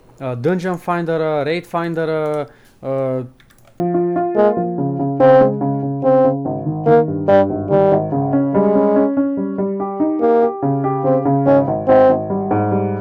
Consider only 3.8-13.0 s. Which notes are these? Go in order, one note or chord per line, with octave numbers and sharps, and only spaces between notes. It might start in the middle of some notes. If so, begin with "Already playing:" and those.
Already playing: F3
F4
F4
G#3 A#3
F3
C#3
C#3
C#3 C4
G#3
C#3
C#3
C#3 C4
C#3
G#1
D#3
D#3 A#3
G2
G2 G3
G#1
D#3 G3
G#1
C#3
C#4
G3 G#3
C#4
C#4
C#4
G3
G3
G4
D#4
A#3 G4
G4
C#3
G4
C#3 C4
C#3
G#1 C#4
G#1
G#1 C4
G#1
G3
G#2
G3